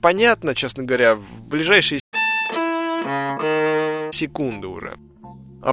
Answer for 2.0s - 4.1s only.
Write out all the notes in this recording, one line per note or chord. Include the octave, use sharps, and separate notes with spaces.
A5
E4
C#3
D#3